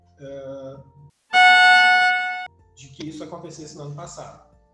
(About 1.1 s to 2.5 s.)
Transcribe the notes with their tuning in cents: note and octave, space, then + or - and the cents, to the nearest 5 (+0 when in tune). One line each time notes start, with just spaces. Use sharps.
F#5 -20 A5 +0